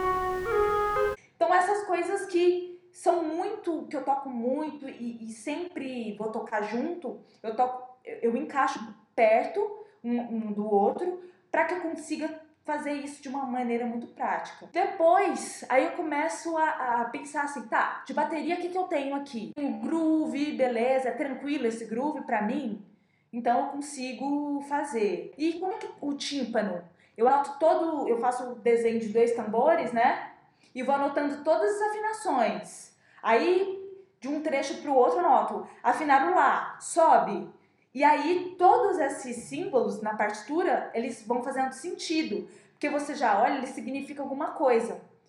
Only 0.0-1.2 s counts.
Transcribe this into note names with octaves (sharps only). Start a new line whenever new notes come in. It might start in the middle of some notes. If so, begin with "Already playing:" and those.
Already playing: F#4
A#4
G#4
C5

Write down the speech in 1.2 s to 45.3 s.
Então essas coisas que são muito, que eu toco muito e, e sempre vou tocar junto, eu toco, eu encaixo perto um, um do outro para que eu consiga fazer isso de uma maneira muito prática. Depois, aí eu começo a, a pensar assim, tá, de bateria o que, que eu tenho aqui? O groove, beleza, é tranquilo esse groove para mim? Então eu consigo fazer. E como é que o tímpano? Eu anoto todo, eu faço o desenho de dois tambores, né? E vou anotando todas as afinações. Aí, de um trecho para o outro, anoto afinar o Lá, sobe. E aí, todos esses símbolos na partitura, eles vão fazendo sentido. Porque você já olha, ele significa alguma coisa.